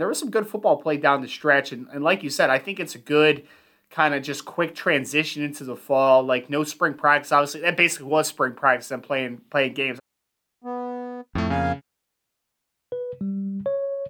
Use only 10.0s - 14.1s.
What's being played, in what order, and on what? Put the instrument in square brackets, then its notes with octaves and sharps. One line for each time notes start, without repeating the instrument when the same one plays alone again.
[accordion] B3
[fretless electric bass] F2 [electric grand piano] A2 A3
[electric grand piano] C#3 [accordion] A#3 F5 G#5
[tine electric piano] B4
G3
C#5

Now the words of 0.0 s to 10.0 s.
There was some good football played down the stretch, and, and like you said, I think it's a good kind of just quick transition into the fall. Like no spring practice, obviously that basically was spring practice and playing playing games.